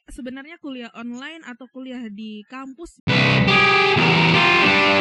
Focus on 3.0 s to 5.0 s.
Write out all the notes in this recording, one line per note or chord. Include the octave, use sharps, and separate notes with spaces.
C2 B4
G4 G#4
E2 A#4
F4 G4
G3 D4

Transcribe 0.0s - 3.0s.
sebenarnya kuliah online atau kuliah di kampus